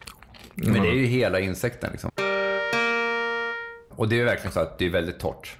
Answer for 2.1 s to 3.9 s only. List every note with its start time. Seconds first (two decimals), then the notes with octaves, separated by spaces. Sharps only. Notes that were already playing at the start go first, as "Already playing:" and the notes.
2.18 G3 A#4
2.73 A#3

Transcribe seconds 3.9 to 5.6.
Och det är verkligen så att det är väldigt torrt.